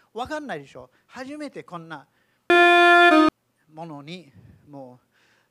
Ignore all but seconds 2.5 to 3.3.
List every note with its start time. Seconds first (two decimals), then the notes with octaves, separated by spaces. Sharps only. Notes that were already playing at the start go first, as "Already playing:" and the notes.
Already playing: F4
3.11 D#4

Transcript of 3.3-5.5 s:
ものにも